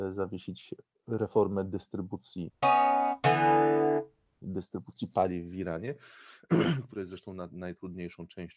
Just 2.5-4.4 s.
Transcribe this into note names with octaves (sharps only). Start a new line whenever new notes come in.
B3 C#4 D#4
D3 E3 B3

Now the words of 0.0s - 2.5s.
zawiesić reformę dystrybucji,